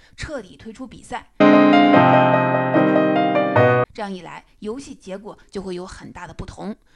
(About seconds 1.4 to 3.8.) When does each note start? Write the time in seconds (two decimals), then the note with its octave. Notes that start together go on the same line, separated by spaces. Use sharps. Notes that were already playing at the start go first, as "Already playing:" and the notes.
Already playing: D3 G#3 C4 D#5
1.53 D#5
1.73 F5
1.93 C3 F3 C4 D#5
2.13 D#5
2.33 D#5
2.54 D#5
2.74 D#3 G3 C4 D#5
2.95 D#5
3.16 F5
3.35 D5
3.56 B2 B3 D#5